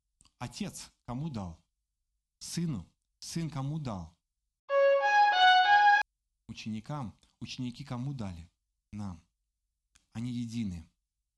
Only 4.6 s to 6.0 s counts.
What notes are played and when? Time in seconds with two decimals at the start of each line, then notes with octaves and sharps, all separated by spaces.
4.70 C#5
5.02 G#5
5.33 F#5
5.66 G#5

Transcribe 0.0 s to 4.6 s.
Отец кому дал? Сыну. Сын кому дал?